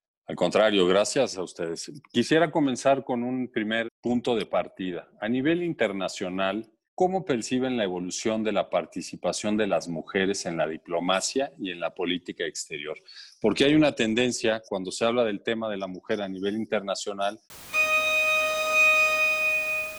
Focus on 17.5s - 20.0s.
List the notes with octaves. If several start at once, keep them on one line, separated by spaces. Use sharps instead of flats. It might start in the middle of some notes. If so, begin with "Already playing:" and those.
D#5 D#6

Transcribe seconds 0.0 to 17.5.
Al contrario, gracias a ustedes. Quisiera comenzar con un primer punto de partida. A nivel internacional, ¿cómo perciben la evolución de la participación de las mujeres en la diplomacia y en la política exterior? Porque hay una tendencia, cuando se habla del tema de la mujer a nivel internacional,